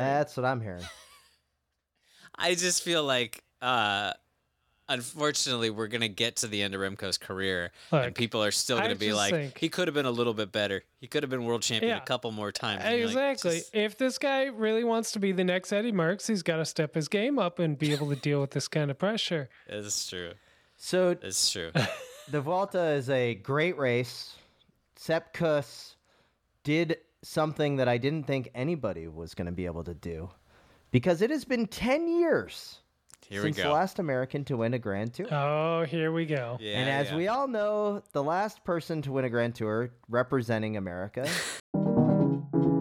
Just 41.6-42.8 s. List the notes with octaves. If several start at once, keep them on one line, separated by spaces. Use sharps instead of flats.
D#3 G3
G3 A#3
B2 D#3
D#3 G3
C#3 E3
C#3 E3
C#3 E3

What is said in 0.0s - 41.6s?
that's what I'm hearing. I just feel like, uh, unfortunately, we're gonna get to the end of Remco's career, and people are still gonna I be like, think- he could have been a little bit better. He could have been world champion Yeah. a couple more times. And you're like, Exactly. if this guy really wants to be the next Eddie Merckx, he's got to step his game up and be able to deal with this kind of pressure. it's true. So It's true. the Vuelta is a great race. Sepp Kuss did something that I didn't think anybody was going to be able to do because it has been 10 years Here we since the last American to win a Grand Tour. Oh, here we go. Yeah, and as yeah. we all know, the last person to win a Grand Tour representing America